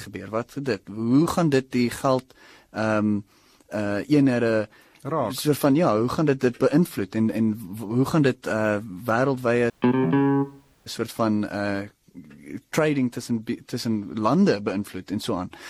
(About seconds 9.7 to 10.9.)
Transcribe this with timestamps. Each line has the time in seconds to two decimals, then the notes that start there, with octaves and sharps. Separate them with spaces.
9.84 B2
9.93 C3
10.03 E2
10.13 C#3